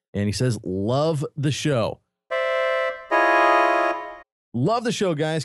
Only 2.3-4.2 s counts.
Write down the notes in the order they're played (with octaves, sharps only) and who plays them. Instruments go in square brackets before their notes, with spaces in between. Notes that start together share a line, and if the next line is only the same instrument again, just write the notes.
[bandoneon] C5 D5 E5
E4 F4 G#4 C#5 D#5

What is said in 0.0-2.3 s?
And he says, Love the show.